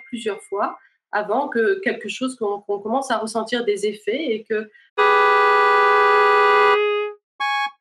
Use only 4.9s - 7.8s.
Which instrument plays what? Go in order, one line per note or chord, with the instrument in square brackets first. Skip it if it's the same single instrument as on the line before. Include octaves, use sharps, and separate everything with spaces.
[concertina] G4 B4 [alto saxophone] G#4
[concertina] G#5 C#6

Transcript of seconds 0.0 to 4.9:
plusieurs fois avant que quelque chose qu'on commence à ressentir des effets et que